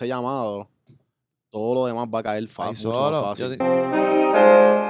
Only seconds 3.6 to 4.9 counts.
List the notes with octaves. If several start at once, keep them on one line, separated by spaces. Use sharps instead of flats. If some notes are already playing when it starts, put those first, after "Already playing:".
Already playing: C3 F3 C4
G3 C4 D#4
G#3 D4 F4 C5